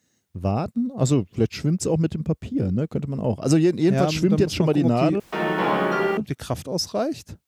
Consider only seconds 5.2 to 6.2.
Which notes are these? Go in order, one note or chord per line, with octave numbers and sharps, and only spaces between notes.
D#3 F3 F#3 A3 D#4
D2 F3 F#3 G#3 B3 C#4
G4 F6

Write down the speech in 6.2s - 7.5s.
Ob die Kraft ausreicht.